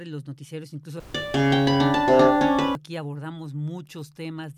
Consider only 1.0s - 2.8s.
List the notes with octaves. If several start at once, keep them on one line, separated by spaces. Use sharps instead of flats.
D5
C#3
G5
B5
D4
A5
C3
D4
C#4
B4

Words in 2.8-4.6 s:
aquí abordamos muchos temas